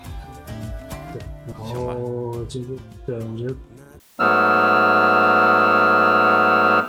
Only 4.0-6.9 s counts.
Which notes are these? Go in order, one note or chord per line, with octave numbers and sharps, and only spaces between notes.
G#2 F#3 A3 B3 E6 F6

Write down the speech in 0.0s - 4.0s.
对然后就是对，我觉得